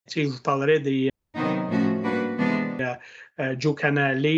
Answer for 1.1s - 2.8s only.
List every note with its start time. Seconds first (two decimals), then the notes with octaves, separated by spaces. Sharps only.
1.35 C3 D#3 F#3 B3 D#4
1.68 A2 F3 A3 C#4 F#4
2.03 G3 A#3 D4 F#4 B4
2.38 C3 E3 G#3 B3 D4